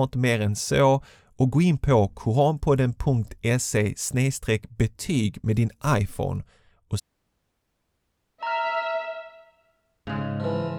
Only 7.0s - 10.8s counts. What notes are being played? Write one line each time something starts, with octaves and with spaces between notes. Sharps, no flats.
E5 A#5 F6
G#2 C#3 G#3
E3 F3